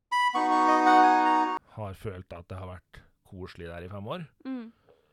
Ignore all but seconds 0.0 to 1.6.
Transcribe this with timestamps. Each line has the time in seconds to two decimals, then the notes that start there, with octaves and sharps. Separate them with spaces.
0.12 B5
0.34 B3 D#4 F#4 C#6
0.51 C#6
0.68 D#5
0.86 F#5
1.03 G#5
1.25 A#5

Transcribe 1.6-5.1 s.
har følt at det har vært koselig der i fem år. Mm.